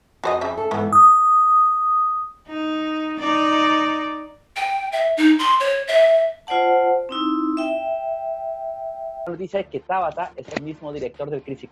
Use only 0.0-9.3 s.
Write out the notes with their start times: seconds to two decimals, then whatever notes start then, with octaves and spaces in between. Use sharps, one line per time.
0.24 F2 F#4 C5 D#5
0.41 C#3 E5
0.57 A4
0.71 G#2 E3 A3 B3
0.93 D#6
2.48 D#4
3.19 D#4 D5
4.56 G5
4.92 E5
5.17 D#4
5.39 C6
5.60 C#5
5.88 E5
6.47 F4 C5 D5 F#5 A5
7.09 C4 D#4 E4
7.57 E5 G5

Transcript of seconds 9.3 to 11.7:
noticia es que Tabata es el mismo director del Crisis